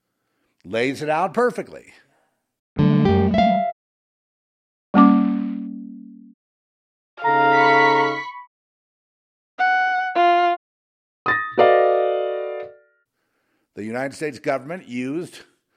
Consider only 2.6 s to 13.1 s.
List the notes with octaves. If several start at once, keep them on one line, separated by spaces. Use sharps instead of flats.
D3 F#3 G3 A3
F#2 G4
E5 F5
G3 A#3 C#4 D6
C#3 D#4 A4 F5 A#5
B5 C#6 B6
F#5
F4
D#6 A6 A#6
F#4 A4 B4 D5 D#5 F5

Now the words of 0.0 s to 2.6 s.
Lays it out perfectly.